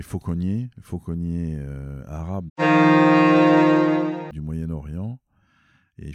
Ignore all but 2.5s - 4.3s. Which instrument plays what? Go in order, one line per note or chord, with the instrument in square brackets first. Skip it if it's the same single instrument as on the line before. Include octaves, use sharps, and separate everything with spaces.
[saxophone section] D#3 F3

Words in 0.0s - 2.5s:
fauconniers, fauconniers euh, arabes